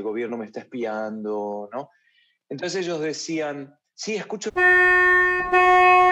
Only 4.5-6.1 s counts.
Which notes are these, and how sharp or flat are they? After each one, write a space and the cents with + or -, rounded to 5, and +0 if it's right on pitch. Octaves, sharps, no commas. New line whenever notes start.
F#4 -35
F#4 -25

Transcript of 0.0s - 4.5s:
gobierno me está espiando, ¿no? Entonces ellos decían, sí, escucho